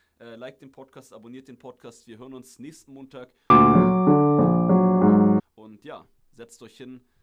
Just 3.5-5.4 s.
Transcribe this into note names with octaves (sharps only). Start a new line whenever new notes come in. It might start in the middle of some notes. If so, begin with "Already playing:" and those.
Already playing: D2 A#2 D6
F#3
D3
A#1
F#3
G#2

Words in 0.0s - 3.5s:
Äh, liked den Podcast, abonniert den Podcast. Wir hören uns nächsten Montag